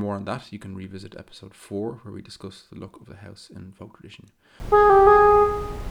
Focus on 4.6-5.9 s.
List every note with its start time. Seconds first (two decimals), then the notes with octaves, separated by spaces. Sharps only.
4.72 G#4
4.90 G4
5.07 G#4